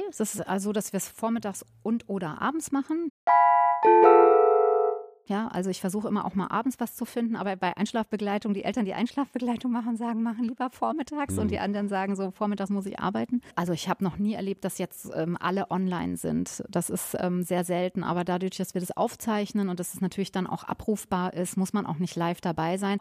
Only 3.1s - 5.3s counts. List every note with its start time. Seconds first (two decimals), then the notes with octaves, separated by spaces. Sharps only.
3.27 F5 G#5 B5
3.83 F4 A4 A5
4.02 G#4 A4 B4 F5 F#5 E6